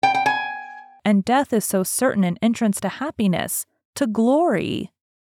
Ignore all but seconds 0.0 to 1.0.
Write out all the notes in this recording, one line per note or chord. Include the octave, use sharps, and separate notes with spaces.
G5
G5
G#5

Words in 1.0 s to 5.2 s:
and death is so certain an entrance to happiness, to glory?